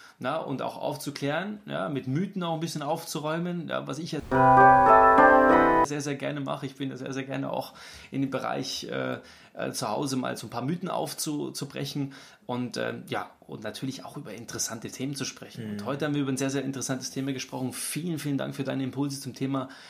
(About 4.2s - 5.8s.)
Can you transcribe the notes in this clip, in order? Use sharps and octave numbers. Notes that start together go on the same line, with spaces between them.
C3 B4
G4 C#5
A4 D#5 E5 A5
C4 D4 C5
E3 D#5 F#5 B5